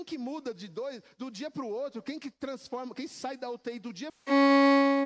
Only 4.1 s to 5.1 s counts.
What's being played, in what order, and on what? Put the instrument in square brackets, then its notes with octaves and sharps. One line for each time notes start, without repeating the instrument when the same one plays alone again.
[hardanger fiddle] C#4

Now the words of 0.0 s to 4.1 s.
que muda de dois, do dia para o outro? Quem que transforma, quem sai da UTI do dia